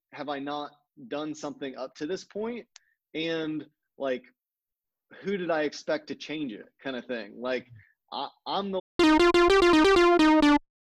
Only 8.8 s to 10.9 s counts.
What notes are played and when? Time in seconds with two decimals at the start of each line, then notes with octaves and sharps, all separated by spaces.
8.99 F4
9.04 D#4
9.19 F4
9.34 F4
9.50 G4
9.62 F4
9.73 D#4
9.84 G4
9.96 F4
10.19 D#4
10.42 D4